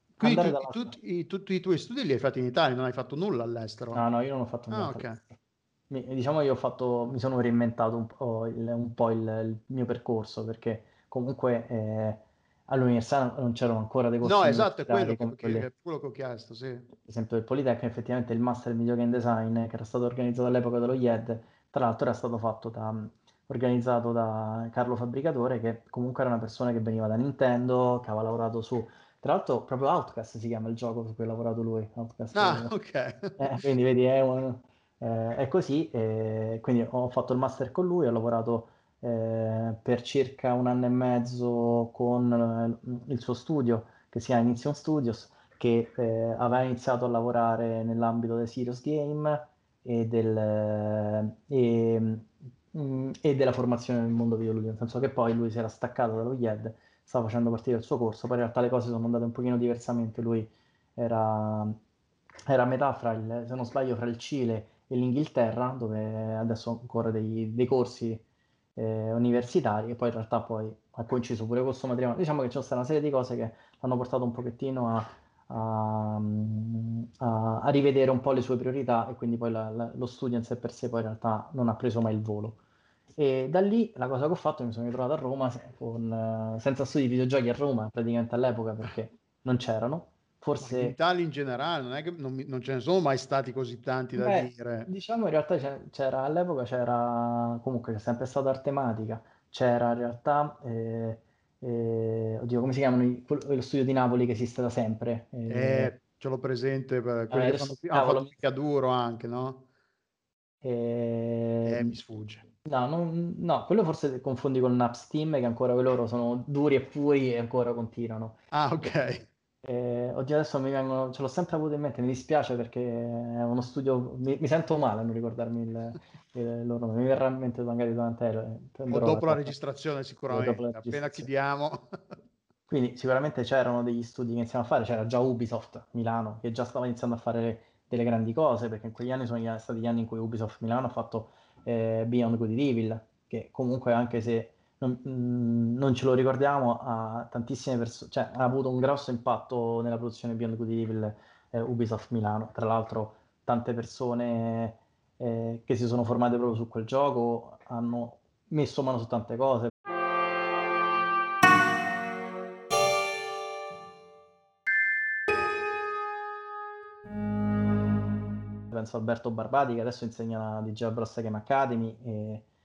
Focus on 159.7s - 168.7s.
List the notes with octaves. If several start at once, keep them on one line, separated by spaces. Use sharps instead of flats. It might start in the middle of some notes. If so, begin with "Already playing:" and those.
A2 F3 G4
F#3 A#3 F#4
F4 G4 A4 D5
G6 A6 C7
G#4 D#7
G#1 G#3